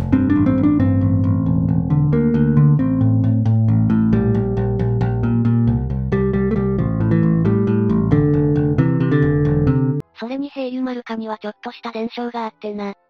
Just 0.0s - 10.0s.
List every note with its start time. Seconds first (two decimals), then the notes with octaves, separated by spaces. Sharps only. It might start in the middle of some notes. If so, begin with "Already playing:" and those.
Already playing: F1
0.12 G2 C4
0.30 D4
0.36 A1
0.46 C4
0.58 A1
0.63 D4
0.80 G2 C4
1.01 A1
1.24 A1
1.46 E1
1.69 E1
1.90 D3
2.12 D2 A#3
2.34 D2
2.57 D3
2.79 A1 C4
3.01 A2
3.24 A2
3.46 A2
3.68 A1
3.90 A2
4.13 A#1 G3
4.34 A#1
4.57 A#1
4.79 A#1
5.01 A#1
5.23 A#2
5.45 A#2
5.67 C2
5.90 C2
6.12 C2 G3
6.33 C2 G3
6.51 A3
6.56 C2 G3
6.78 A1 F3
7.00 A2
7.11 E3
7.23 A1
7.45 A2 G3
7.67 A2
7.89 A1
8.11 F1 D3
8.34 F1
8.56 F1
8.78 C3 E3
9.00 C3
9.11 D3
9.22 F1
9.45 E1
9.67 C3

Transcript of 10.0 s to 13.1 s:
それに平ユマルカにはちょっとした伝承があってな。